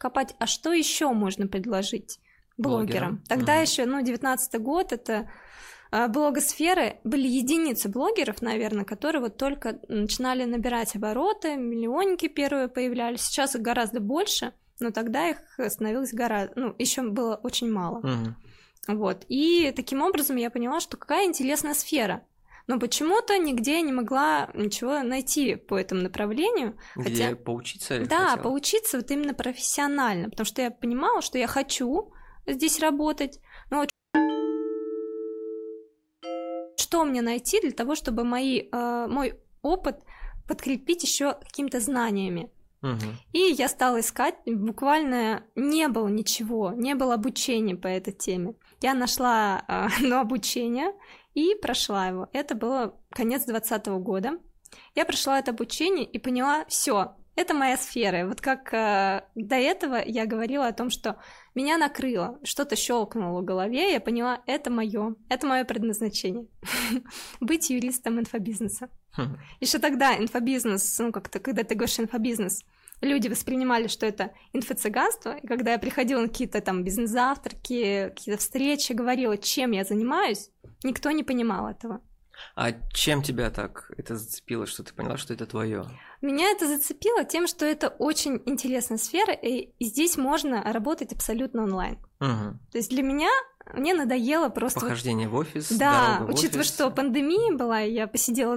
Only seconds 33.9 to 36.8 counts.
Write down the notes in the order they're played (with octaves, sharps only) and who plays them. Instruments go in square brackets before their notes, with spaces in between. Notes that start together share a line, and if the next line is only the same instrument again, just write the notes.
[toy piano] D#4 [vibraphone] A4 D5
[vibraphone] E4 A4
E4 C5 F5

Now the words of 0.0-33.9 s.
копать, а что еще можно предложить блогерам? Блогерам? Тогда Мгм. еще, ну, 19 год, это блогосферы, были единицы блогеров, наверное, которые вот только начинали набирать обороты, миллионники первые появлялись, сейчас их гораздо больше, но тогда их становилось гораздо, ну, еще было очень мало. Мгм. Вот. И таким образом я поняла, что какая интересная сфера. Но почему-то нигде я не могла ничего найти по этому направлению. Где Хотя- поучиться? Да, хотела? поучиться вот именно профессионально, потому что я понимала, что я хочу здесь работать, но вот